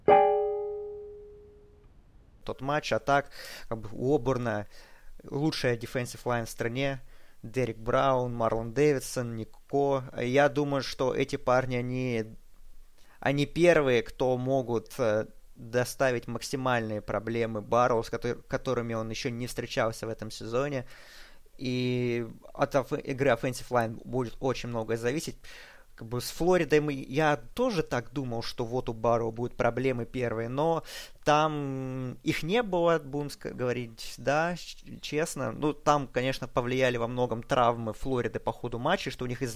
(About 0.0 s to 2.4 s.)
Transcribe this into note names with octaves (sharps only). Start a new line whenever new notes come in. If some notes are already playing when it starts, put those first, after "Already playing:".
G#4 D5 G5 G#5